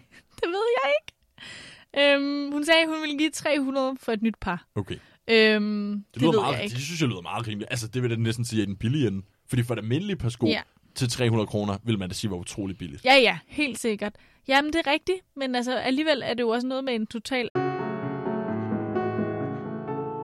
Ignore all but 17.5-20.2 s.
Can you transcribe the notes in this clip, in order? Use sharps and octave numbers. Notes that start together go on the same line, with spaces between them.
C#3 F#4
F#3 A3
C#3
F#3 A3
A2
E3 G#3
A2 F#4
E3 G#3
C#3
E3 A3
C#3 A4